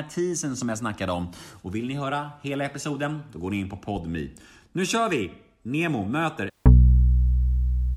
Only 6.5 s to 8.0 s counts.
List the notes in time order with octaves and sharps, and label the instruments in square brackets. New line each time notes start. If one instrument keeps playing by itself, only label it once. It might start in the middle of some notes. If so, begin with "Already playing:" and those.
[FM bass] B1